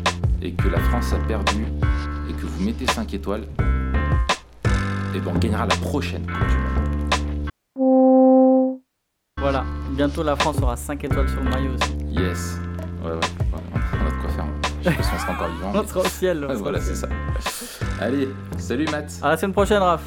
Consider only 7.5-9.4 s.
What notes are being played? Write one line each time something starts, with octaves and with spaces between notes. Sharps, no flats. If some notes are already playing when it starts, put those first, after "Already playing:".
C4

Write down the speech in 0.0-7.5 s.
et que la France a perdu et que vous mettez 5 étoiles, et ben on gagnera la prochaine Coupe du Monde.